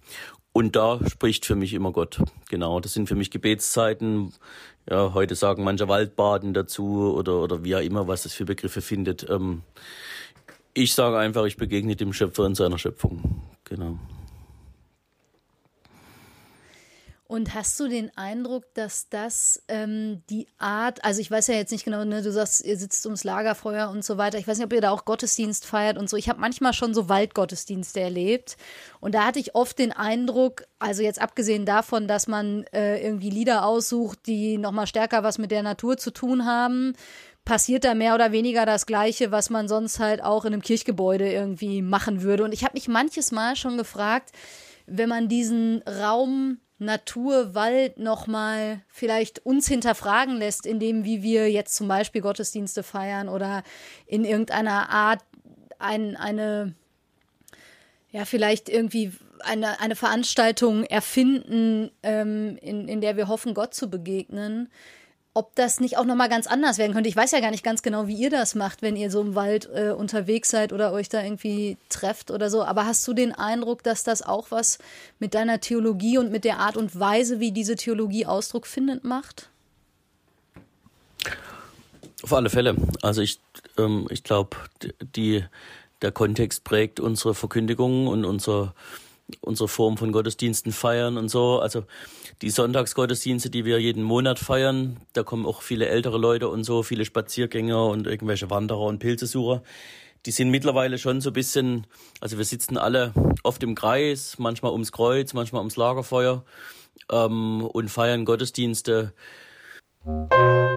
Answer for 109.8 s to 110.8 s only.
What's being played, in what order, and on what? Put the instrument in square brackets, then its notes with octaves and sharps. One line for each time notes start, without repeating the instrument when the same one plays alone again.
[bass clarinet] D#2
[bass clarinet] B2 [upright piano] C5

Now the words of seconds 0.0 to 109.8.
Und da spricht für mich immer Gott. Genau, das sind für mich Gebetszeiten. Ja, heute sagen manche Waldbaden dazu oder, oder wie auch immer, was es für Begriffe findet. Ähm, ich sage einfach, ich begegne dem Schöpfer in seiner Schöpfung. Genau. Und hast du den Eindruck, dass das ähm, die Art, also ich weiß ja jetzt nicht genau, ne, du sagst, ihr sitzt ums Lagerfeuer und so weiter. Ich weiß nicht, ob ihr da auch Gottesdienst feiert und so. Ich habe manchmal schon so Waldgottesdienste erlebt. Und da hatte ich oft den Eindruck, also jetzt abgesehen davon, dass man äh, irgendwie Lieder aussucht, die nochmal stärker was mit der Natur zu tun haben, passiert da mehr oder weniger das Gleiche, was man sonst halt auch in einem Kirchgebäude irgendwie machen würde. Und ich habe mich manches Mal schon gefragt, wenn man diesen Raum Natur, Wald nochmal vielleicht uns hinterfragen lässt, indem wie wir jetzt zum Beispiel Gottesdienste feiern oder in irgendeiner Art ein, eine, ja, vielleicht irgendwie eine, eine Veranstaltung erfinden, ähm, in, in der wir hoffen, Gott zu begegnen ob das nicht auch nochmal ganz anders werden könnte. Ich weiß ja gar nicht ganz genau, wie ihr das macht, wenn ihr so im Wald äh, unterwegs seid oder euch da irgendwie trefft oder so. Aber hast du den Eindruck, dass das auch was mit deiner Theologie und mit der Art und Weise, wie diese Theologie Ausdruck findet, macht? Auf alle Fälle. Also ich, ähm, ich glaube, die, der Kontext prägt unsere Verkündigung und unser unsere Form von Gottesdiensten feiern und so. Also die Sonntagsgottesdienste, die wir jeden Monat feiern, da kommen auch viele ältere Leute und so, viele Spaziergänger und irgendwelche Wanderer und Pilzesucher. Die sind mittlerweile schon so ein bisschen, also wir sitzen alle oft im Kreis, manchmal ums Kreuz, manchmal ums Lagerfeuer ähm, und feiern Gottesdienste